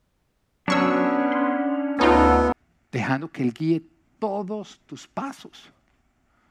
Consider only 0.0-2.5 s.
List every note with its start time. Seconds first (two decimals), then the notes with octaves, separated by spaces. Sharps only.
0.68 F#3 B3 C#4 D4 C#6 E6
1.32 C6
1.99 D2 B3 C#4 D#4 F4 A4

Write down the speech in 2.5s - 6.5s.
dejando que Él guíe todos tus pasos.